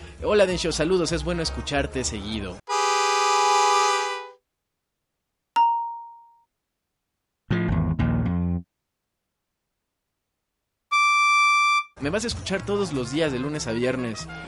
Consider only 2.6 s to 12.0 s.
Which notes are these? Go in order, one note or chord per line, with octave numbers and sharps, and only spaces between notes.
G4 G#4 B4
A#5
A2 F3
G#1 E2
A#1 D#2 A#2
F2
D6